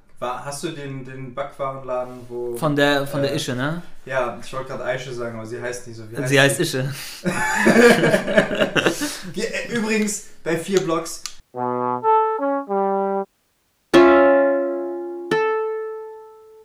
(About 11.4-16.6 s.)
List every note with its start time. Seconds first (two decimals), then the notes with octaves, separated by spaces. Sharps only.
11.55 B2
12.03 A4
12.39 C#4
12.69 G3
13.94 C#4 F4 C#5 E5
15.31 A4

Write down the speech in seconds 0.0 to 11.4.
War, hast du den, den Backwarenladen, wo... Von der, von der Äh, Ische, ne? Ja, ich wollte gerade Aische sagen, aber sie heißt nicht so. Wie Sie heißt? Ische. Äh, Übrigens, bei vier Blocks,